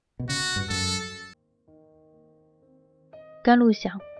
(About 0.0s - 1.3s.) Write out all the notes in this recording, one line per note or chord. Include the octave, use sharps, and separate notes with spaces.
B2
C#3 F#4
G2
F#2 A4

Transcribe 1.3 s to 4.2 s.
甘露想，